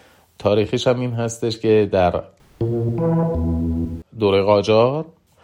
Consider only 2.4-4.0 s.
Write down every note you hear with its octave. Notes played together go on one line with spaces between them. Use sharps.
A#2
E3
E2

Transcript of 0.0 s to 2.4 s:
تاریخیش هم این هستش که در